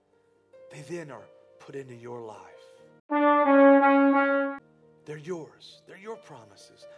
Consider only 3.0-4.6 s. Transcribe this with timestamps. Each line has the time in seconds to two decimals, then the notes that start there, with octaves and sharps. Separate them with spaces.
3.11 D4
3.45 C#4
3.79 C#4
4.13 C#4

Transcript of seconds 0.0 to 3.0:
They then are put into your life.